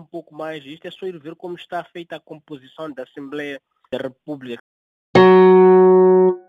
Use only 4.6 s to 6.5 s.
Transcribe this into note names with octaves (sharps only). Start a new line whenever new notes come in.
F#3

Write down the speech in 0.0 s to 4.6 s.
pouco mais isto, é só ir ver como está feita a composição da Assembleia da República,